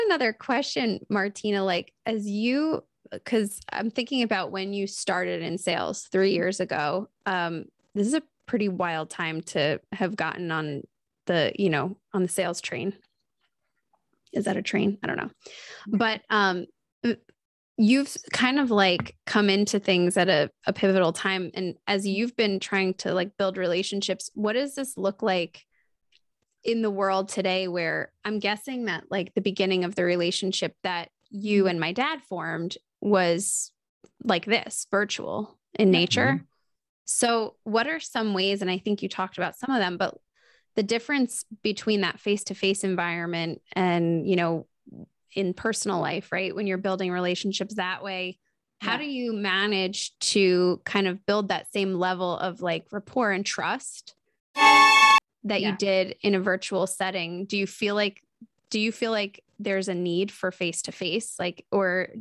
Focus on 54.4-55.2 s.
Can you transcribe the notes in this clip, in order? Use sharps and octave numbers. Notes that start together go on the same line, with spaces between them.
D4 G#4 A5 C#6